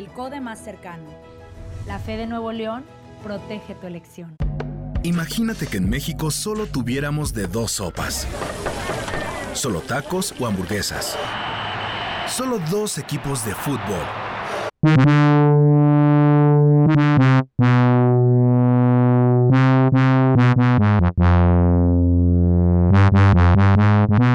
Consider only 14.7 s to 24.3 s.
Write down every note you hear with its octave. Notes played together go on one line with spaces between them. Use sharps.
D#3
C3
D3
D#3
D3
C3
B2
C3
C3
B2
B2
G#2
F2
F2
G2
G2
F2
G2
G#2
G#2
B2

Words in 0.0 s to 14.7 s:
el CODE más cercano. La fe de Nuevo León protege tu elección. Imagínate que en México solo tuviéramos de dos sopas. Solo tacos o hamburguesas. Solo dos equipos de fútbol.